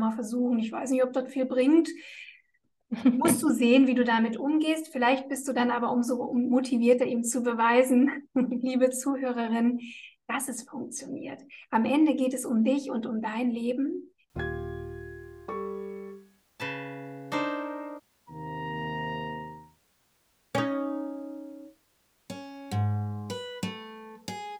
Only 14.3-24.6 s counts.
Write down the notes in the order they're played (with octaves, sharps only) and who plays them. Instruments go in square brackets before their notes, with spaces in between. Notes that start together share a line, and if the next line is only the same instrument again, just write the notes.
[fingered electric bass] D#1 D#2 A#2 [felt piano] F4 G4 G#6
[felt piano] G3 A4 C#6
[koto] C#3 B4 A5
D4 D#4 A#4 C5
[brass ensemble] D#2 C3 A#3 A#5
[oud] C#4 D#4
[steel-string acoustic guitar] C#4
G#2
B4
A3
G#4